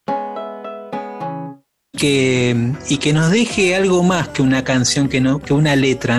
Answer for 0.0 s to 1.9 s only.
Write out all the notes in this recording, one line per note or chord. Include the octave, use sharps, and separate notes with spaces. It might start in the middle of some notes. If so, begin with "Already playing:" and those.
G#3 B3 C#4
E5
E5
G#3 B3 C#4
C#3 E3 C#4